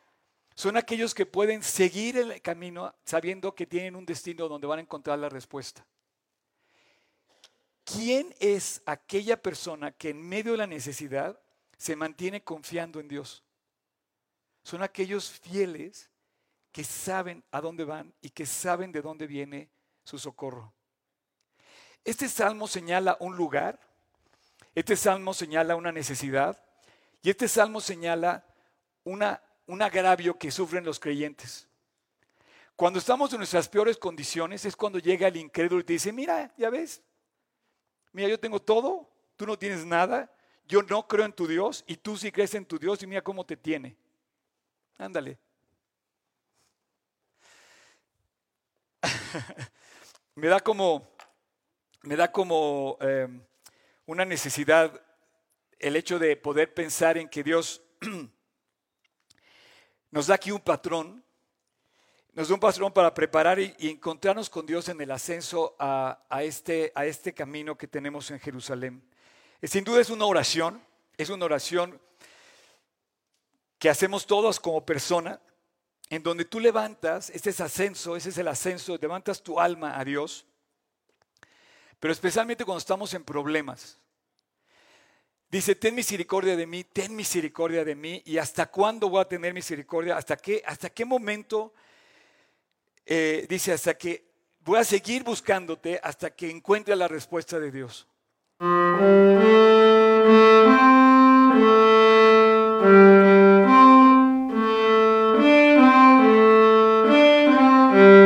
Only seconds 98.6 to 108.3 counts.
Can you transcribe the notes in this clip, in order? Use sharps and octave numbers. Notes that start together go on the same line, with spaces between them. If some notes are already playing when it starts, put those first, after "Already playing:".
Already playing: F3
G3
A3
A3
C4
A3
G3
G3
C4
A3
D4
C4
A3
D4
C4
G3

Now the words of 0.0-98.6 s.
son aquellos que pueden seguir el camino sabiendo que tienen un destino donde van a encontrar la respuesta. ¿Quién es aquella persona que en medio de la necesidad se mantiene confiando en Dios? Son aquellos fieles que saben a dónde van y que saben de dónde viene su socorro. Este salmo señala un lugar, este salmo señala una necesidad y este salmo señala una un agravio que sufren los creyentes. Cuando estamos en nuestras peores condiciones es cuando llega el incrédulo y te dice, mira, ya ves, mira, yo tengo todo, tú no tienes nada, yo no creo en tu Dios y tú sí crees en tu Dios y mira cómo te tiene. Ándale. me da como, me da como em, una necesidad el hecho de poder pensar en que Dios nos da aquí un patrón, nos da un patrón para preparar y, encontrarnos con Dios en el ascenso a, este, este camino que tenemos en Jerusalén. Eh, sin duda es una oración, es una oración que hacemos todos como persona, en donde tú levantas, este es ascenso, ese es el ascenso, levantas tu alma a Dios, pero especialmente cuando estamos en problemas. Dice, ten misericordia de mí, ten misericordia de mí, y hasta cuándo voy a tener misericordia, hasta qué, hasta qué momento, eh, dice, hasta que voy a seguir buscándote hasta que encuentre la respuesta de Dios.